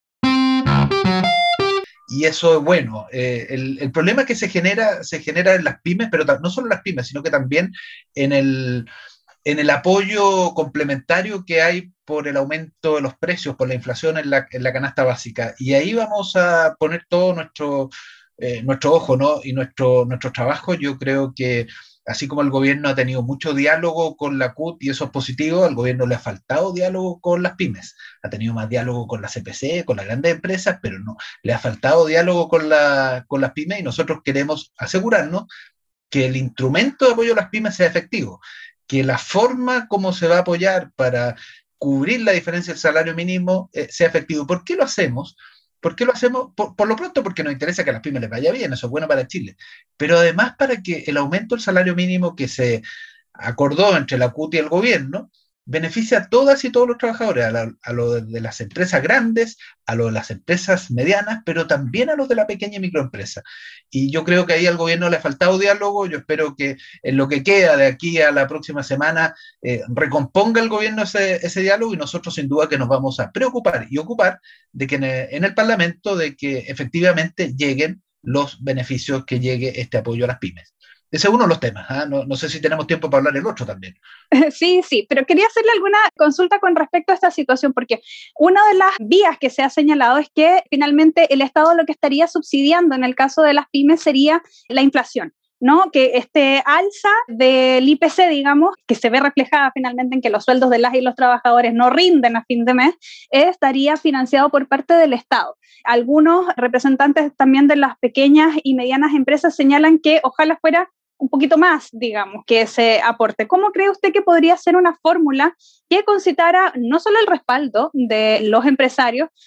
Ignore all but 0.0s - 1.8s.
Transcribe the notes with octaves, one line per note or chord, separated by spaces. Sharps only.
C4
C#2
G4
F#3
F5
G4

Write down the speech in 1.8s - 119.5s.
y eso es bueno. Eh, el, problema que se genera, se genera en las pymes, pero no solo en las pymes, sino que también en el, en el apoyo complementario que hay por el aumento de los precios, por la inflación en la, en la canasta básica. Y ahí vamos a poner todo nuestro, eh, nuestro ojo ¿no? y nuestro, nuestro trabajo. Yo creo que así como el gobierno ha tenido mucho diálogo con la CUT y eso es positivo, al gobierno le ha faltado diálogo con las pymes. Ha tenido más diálogo con la CPC, con las grandes empresas, pero no, le ha faltado diálogo con, la, con las pymes y nosotros queremos asegurarnos que el instrumento de apoyo a las pymes sea efectivo, que la forma como se va a apoyar para cubrir la diferencia del salario mínimo eh, sea efectivo. ¿Por qué lo hacemos? ¿Por qué lo hacemos? Por, lo pronto porque nos interesa que a las pymes les vaya bien, eso es bueno para Chile, pero además para que el aumento del salario mínimo que se acordó entre la CUT y el gobierno beneficia a todas y todos los trabajadores, a, los de las empresas grandes, a los de las empresas medianas, pero también a los de la pequeña y microempresa. Y yo creo que ahí al gobierno le ha faltado diálogo, yo espero que en lo que queda de aquí a la próxima semana eh, recomponga el gobierno ese, diálogo y nosotros sin duda que nos vamos a preocupar y ocupar de que en el Parlamento de que efectivamente lleguen los beneficios que llegue este apoyo a las pymes. Ese es uno de los temas. ¿ah? No, sé si tenemos tiempo para hablar del otro también. Sí, sí, pero quería hacerle alguna consulta con respecto a esta situación, porque una de las vías que se ha señalado es que finalmente el Estado lo que estaría subsidiando en el caso de las pymes sería la inflación. ¿No? Que este alza del IPC, digamos, que se ve reflejada finalmente en que los sueldos de las y los trabajadores no rinden a fin de mes, estaría financiado por parte del Estado. Algunos representantes también de las pequeñas y medianas empresas señalan que ojalá fuera un poquito más, digamos, que ese aporte. ¿Cómo cree usted que podría ser una fórmula que concitara no solo el respaldo de los empresarios